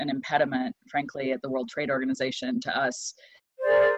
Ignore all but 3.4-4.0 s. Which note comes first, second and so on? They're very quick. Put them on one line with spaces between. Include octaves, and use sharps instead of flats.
C5 D5 G#4 A#4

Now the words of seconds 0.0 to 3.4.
an impediment, frankly, at the World Trade Organization to us,